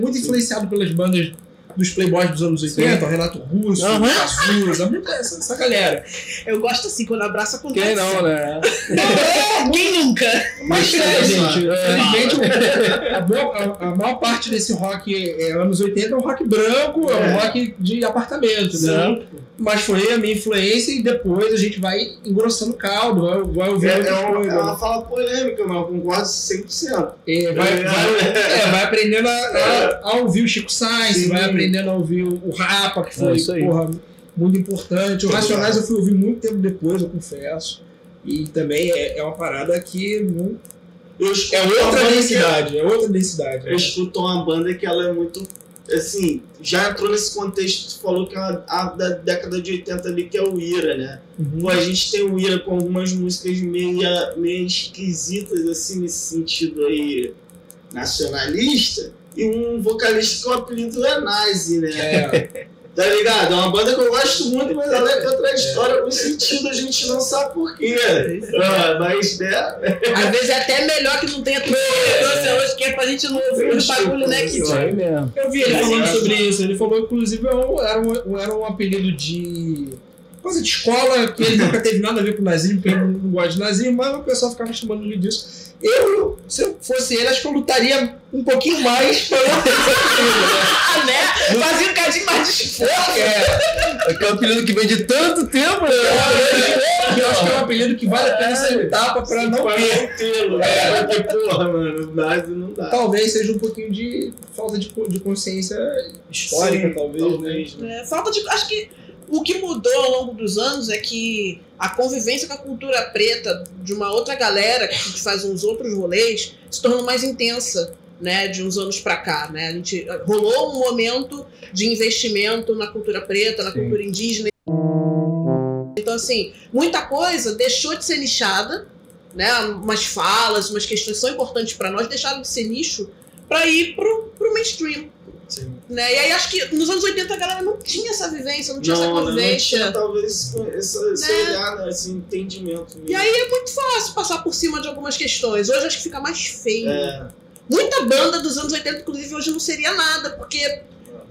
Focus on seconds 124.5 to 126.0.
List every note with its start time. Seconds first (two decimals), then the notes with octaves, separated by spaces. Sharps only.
124.68 D#3 E3
125.45 C3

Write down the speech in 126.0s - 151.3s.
Então, assim, muita coisa deixou de ser nichada, né? Umas falas, umas questões que são importantes pra nós deixaram de ser nicho pra ir pro, pro mainstream. Sim. Né? E aí acho que nos anos 80 a galera não tinha essa vivência, não tinha essa Não, né, não convivência. tinha talvez esse, esse Né? olhar, né, esse entendimento. E aí é muito fácil passar por cima de algumas questões. Hoje acho que fica mais feio. É, Muita banda dos anos 80, inclusive, hoje não seria nada, porque